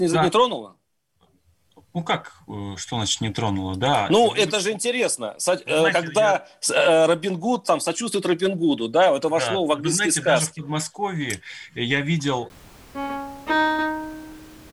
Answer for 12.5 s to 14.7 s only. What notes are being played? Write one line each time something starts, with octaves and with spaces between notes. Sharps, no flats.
C#4
D#4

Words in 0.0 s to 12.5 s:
не, да. не тронуло? Ну как, э, что значит не тронуло, да. Ну, это же интересно. Со, э, знаете, когда я... Э, Робин Гуд там сочувствует Робин Гуду, да, это вошло да. в английский знаете, сказки. Даже в Подмосковье я видел